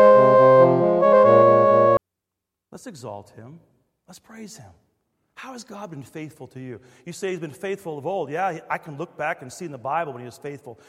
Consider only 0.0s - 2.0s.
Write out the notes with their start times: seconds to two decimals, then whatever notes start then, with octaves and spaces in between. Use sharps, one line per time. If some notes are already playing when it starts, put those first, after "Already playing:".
Already playing: G#3 C5
0.14 C3
0.37 C3
0.58 F3
0.80 G#3
1.02 G#3 C#5
1.12 C5
1.24 A#2 C#5
1.46 G#3
1.67 A#2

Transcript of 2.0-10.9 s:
Let's exalt him. Let's praise him. How has God been faithful to you? You say he's been faithful of old. Yeah, I can look back and see in the Bible when he was faithful.